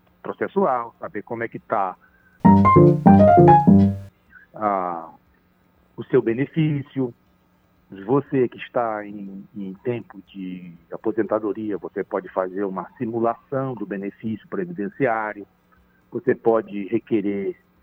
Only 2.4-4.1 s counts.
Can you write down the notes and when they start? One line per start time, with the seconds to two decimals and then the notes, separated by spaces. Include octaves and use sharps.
2.45 G2 A#5
2.65 C6
2.76 D3 F3
3.06 G2 G5
3.19 D#5
3.28 F5
3.37 D3 F3
3.48 G#5
3.67 G2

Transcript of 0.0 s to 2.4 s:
processual, saber como é que está